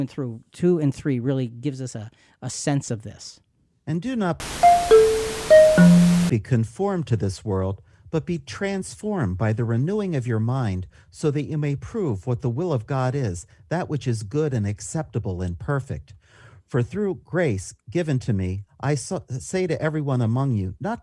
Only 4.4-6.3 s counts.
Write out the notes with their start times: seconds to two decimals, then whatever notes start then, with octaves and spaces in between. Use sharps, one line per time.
4.63 F5
4.91 A4
5.51 D#5
5.78 F3